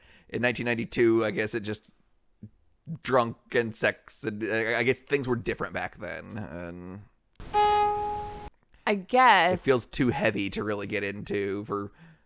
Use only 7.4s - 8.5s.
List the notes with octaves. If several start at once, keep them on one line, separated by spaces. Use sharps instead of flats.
G#4